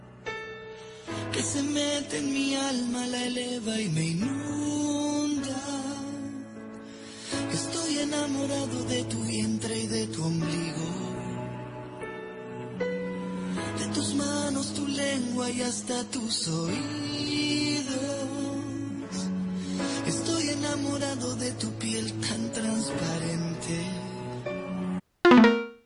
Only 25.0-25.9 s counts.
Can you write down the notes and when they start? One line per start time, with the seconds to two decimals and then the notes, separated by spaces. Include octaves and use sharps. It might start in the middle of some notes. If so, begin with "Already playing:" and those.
25.25 F4
25.31 B3
25.37 A3
25.44 A#4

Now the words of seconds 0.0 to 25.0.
que se mete en mi alma, la eleva y me inunda. Estoy enamorado de tu vientre y de tu ombligo de tus manos, tu lengua y hasta tus oídos. De tu piel tan transparente.